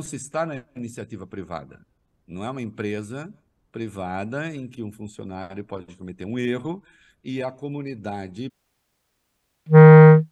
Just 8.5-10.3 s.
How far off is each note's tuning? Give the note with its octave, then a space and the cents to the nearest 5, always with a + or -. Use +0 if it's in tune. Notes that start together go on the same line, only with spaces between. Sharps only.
D#3 +10